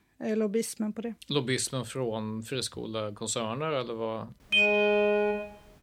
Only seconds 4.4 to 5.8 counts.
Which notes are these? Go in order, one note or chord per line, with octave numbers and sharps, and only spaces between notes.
G#3 D#7 G7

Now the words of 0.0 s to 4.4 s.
eh, lobbyismen på det. Lobbyismen från friskolekoncerner eller vad?